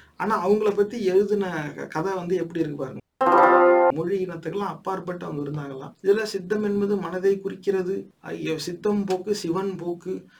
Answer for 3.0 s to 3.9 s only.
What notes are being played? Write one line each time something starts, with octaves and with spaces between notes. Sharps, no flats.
C4
F3
G3
F3
F4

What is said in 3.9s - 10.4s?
மொழி இனத்துக்கெல்லாம் அப்பாற்பட்டு அவங்க இருந்தாங்களாம். இதுல சித்தம் என்பது மனதை குறிக்கிறது. ஐயோ சித்தம் போக்கு சிவன் போக்கு.